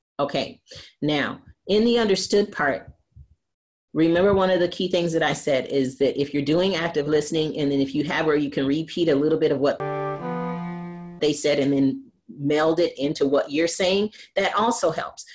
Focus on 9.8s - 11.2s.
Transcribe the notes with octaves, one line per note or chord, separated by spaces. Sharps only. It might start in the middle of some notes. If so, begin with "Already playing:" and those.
Already playing: D3 G4
F3 B3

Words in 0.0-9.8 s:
Okay, now in the understood part, remember one of the key things that I said is that if you're doing active listening, and then if you have where you can repeat a little bit of what